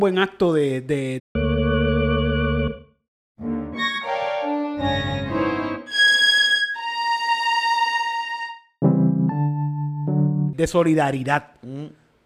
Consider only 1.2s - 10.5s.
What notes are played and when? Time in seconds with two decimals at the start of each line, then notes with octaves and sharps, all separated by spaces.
1.35 D2 A3 A#3 C#5 D6 F#6
3.39 D#2 D3
3.75 C#6 G#6 A#6
4.06 A4 A#4 C#5 D5 F5 G5
4.43 D4
4.78 G#1 F#2 C#3 C#4 A#6
5.28 B3 C#4 D#4 E4 C5 C#5
5.93 G#6
6.79 A#5
8.82 C#3 E3 G3 C4
9.29 D3 A5
10.07 D3 F#3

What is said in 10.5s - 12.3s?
de solidaridad. Mm.